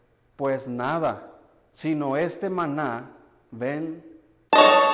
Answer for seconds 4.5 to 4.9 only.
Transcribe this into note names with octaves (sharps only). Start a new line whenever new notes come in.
A4 C#5 D#5 A5